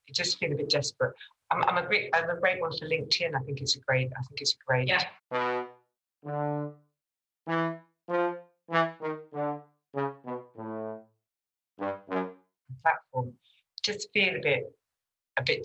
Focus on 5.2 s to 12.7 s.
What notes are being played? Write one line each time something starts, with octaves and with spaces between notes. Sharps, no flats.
B2
D3
E3
F3
E3
D#3
D3
C#3
B2
A2
G2
F#2